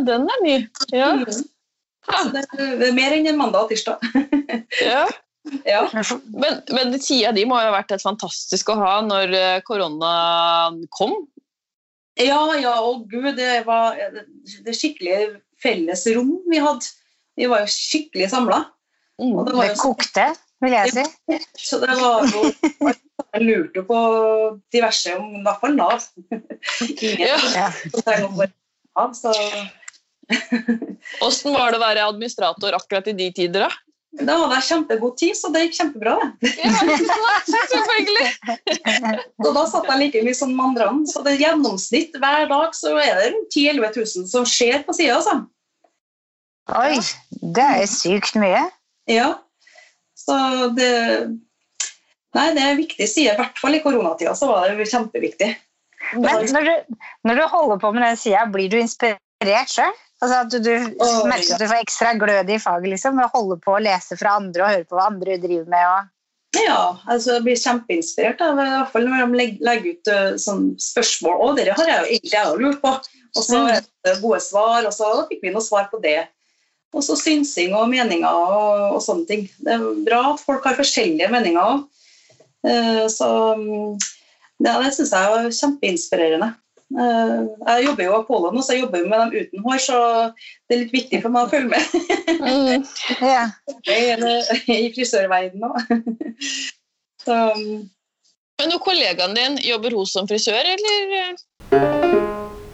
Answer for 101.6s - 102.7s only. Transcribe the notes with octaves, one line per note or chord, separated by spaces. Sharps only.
C#3
D4
D4
F4
G#3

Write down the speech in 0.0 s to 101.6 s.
den er ny. Ja. Så det er mer enn en mandag og tirsdag. ja. Ja. Men, men tida di må jo ha vært helt fantastisk å ha når eh, korona kom. ja, ja, å gud, det var det skikkelig felles rom vi hadde. Vi var jo skikkelig samla. Mm. Det var Det kokte, vil jeg si. så det var jo Jeg lurte på diverse, om i hvert fall Nav. Ingen så Åssen var det å være administrator akkurat i de tider, da? da hadde jeg kjempegod tid, så det gikk kjempebra. det. Ja, selvfølgelig. Så da satt jeg like mye som andre. Så det er gjennomsnitt hver dag så er det rundt 10 000-11 000 som skjer på sida. Altså. Oi, det er sykt mye. Ja. Så det Nei, det er viktig side. I hvert fall i koronatida så var det kjempeviktig. Men når du, når du holder på med den sida, blir du inspirert sjøl? Altså at du, du oh, merker at du får ekstra glød i faget liksom, ved å holde på å lese fra andre og høre på hva andre driver med? Og... Ja, altså jeg blir kjempeinspirert. Da. I hvert fall når de legger, ut uh, sånn spørsmål. Og dere har jeg jo egentlig jeg har lurt på. Og så er det gode svar, og så fikk vi noe svar på det. Og så synsing og meninger og, og sånne ting. Det er bra at folk har forskjellige meninger òg. så mm, ja, det syns jeg er kjempeinspirerende. Eh, jeg jobber jo i Apollo nå, så jeg jobber med dem uten hår, så det er litt viktig for meg å følge med Mm. Ja. i, i frisørverdenen òg. Mm, Men og kollegaen din, jobber hun som frisør, eller?